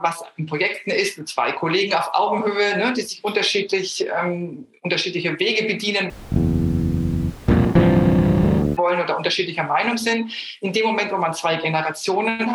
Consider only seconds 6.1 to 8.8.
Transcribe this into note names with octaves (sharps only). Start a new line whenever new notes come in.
F#1 E2
E1 C2 F2 A#2
D1 G2 C3 E3 F3
D2